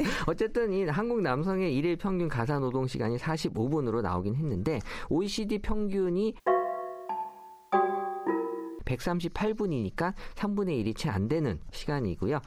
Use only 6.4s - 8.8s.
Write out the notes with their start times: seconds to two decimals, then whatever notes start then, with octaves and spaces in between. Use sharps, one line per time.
6.46 F#4 B4 E5 F5 C#6
7.09 A5
7.72 F#4 G4 D5 G5 D#6
8.27 E4 F4 A#4